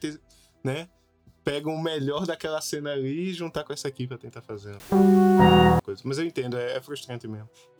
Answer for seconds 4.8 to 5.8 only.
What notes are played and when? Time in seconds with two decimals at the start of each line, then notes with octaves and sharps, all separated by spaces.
4.92 G3 F#4
5.39 E1 A#5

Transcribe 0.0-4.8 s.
ter, né? Pega o melhor daquela cena ali e juntar com essa aqui pra tentar fazer uma